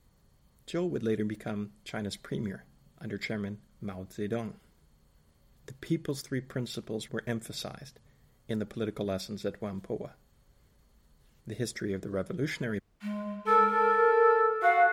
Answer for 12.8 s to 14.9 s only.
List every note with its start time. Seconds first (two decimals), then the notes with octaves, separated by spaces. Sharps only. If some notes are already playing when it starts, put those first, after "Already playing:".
13.02 G#3
13.47 A4 A#4
13.72 A4
14.63 F#4 F5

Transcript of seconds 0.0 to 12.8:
Zhou would later become China's premier under Chairman Mao Zedong. The People's Three Principles were emphasized in the political lessons at Whampoa. The history of the Revolutionary